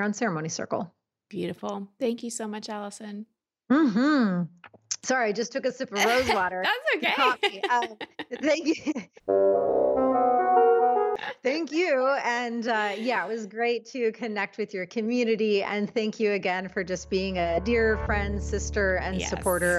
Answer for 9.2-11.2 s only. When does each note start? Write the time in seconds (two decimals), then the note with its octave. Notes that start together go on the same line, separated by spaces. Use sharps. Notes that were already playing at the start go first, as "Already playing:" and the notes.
9.29 G2
9.54 C#3
9.67 C2
9.96 C4
10.14 B3
10.39 F#4
10.56 A#4
10.81 B3
10.96 G#4